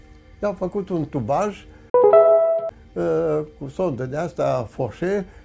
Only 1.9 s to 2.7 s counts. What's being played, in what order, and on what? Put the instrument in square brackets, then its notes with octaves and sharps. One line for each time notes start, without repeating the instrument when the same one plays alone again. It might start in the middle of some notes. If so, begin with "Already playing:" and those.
[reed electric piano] B4
G#4
E5